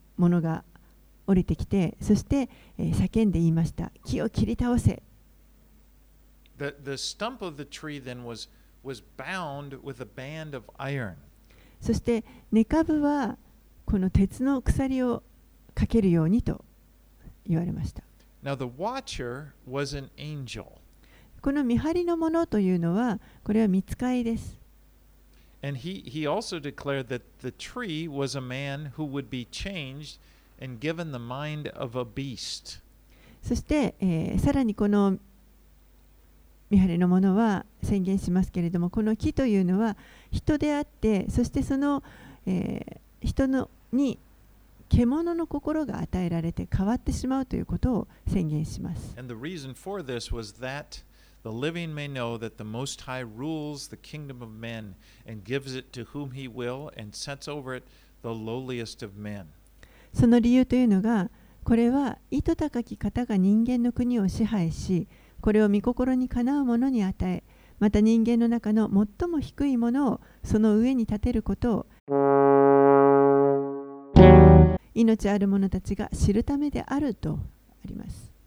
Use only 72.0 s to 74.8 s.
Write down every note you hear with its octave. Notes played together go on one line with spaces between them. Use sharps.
C#3
D#2 F#3 G3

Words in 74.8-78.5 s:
命ある者たちが知るためであるとあります。